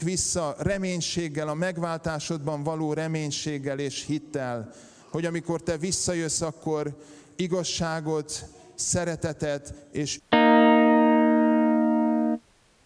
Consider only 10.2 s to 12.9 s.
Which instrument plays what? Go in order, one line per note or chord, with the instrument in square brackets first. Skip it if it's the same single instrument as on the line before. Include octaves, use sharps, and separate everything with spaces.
[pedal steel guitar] A#3 D#4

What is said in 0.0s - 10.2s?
vissza reménységgel, a megváltásodban való reménységgel és hittel, hogy amikor te visszajössz, akkor igazságot, szeretetet és